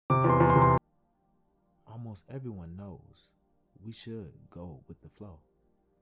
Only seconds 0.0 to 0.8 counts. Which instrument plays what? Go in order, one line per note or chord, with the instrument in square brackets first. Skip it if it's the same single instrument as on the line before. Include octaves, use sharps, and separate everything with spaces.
[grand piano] C3 D6
E2
C6
E2
C6
C3
C6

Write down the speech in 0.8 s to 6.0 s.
Almost everyone knows we should go with the flow.